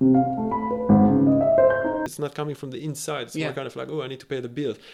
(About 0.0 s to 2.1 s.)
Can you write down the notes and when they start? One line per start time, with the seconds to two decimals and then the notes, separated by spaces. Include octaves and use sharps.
0.01 C3
0.14 F5
0.37 A3
0.51 B5
0.71 B4
0.89 G#1
1.10 C#3
1.27 D#5
1.41 E5
1.58 C5
1.70 G6
1.84 D#4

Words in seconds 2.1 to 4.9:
It's not coming from the inside. It's Yeah. more kind of like, oh, I need to pay the bills,